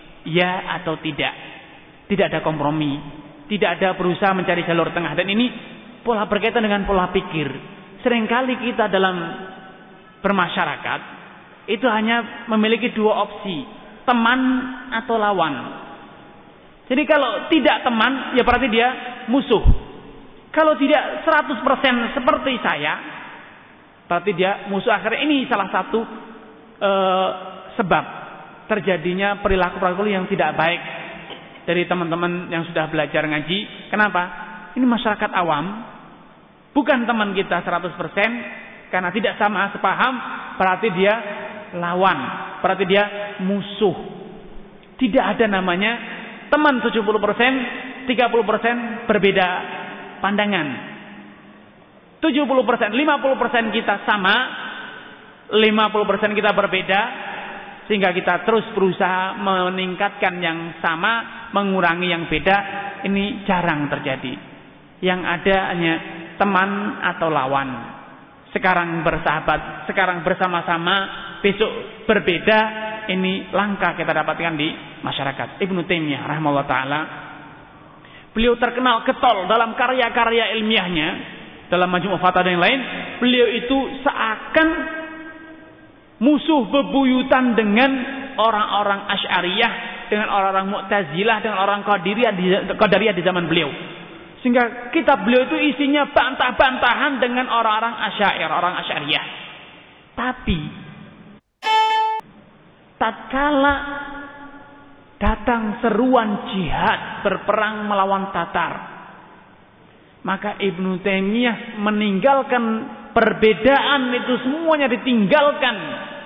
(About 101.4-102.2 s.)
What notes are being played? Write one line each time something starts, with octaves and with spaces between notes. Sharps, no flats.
A4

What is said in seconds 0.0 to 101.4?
ya atau tidak, tidak ada kompromi, tidak ada berusaha mencari jalur tengah dan ini pola berkaitan dengan pola pikir. Seringkali kita dalam bermasyarakat itu hanya memiliki dua opsi, teman atau lawan. Jadi kalau tidak teman, ya berarti dia musuh. Kalau tidak 100% seperti saya, berarti dia musuh akhirnya ini salah satu e, sebab terjadinya perilaku-perilaku yang tidak baik dari teman-teman yang sudah belajar ngaji. Kenapa? Ini masyarakat awam, bukan teman kita 100% karena tidak sama sepaham, berarti dia lawan, berarti dia musuh. Tidak ada namanya teman 70%, 30% berbeda pandangan. 70%, 50% kita sama, 50% kita berbeda, sehingga kita terus berusaha meningkatkan yang sama, mengurangi yang beda, ini jarang terjadi. Yang ada hanya teman atau lawan. Sekarang bersahabat, sekarang bersama-sama, besok berbeda, ini langka kita dapatkan di masyarakat. Ibnu Taimiyah rahimahullah taala Beliau terkenal ketol dalam karya-karya ilmiahnya, dalam majmuk fatwa dan yang lain. Beliau itu seakan musuh bebuyutan dengan orang-orang Asy'ariyah, dengan orang-orang Mu'tazilah, dengan orang Qadariyah di, zaman beliau. Sehingga kitab beliau itu isinya bantah-bantahan dengan orang-orang Asy'ariyah, orang Asy'ariyah. Tapi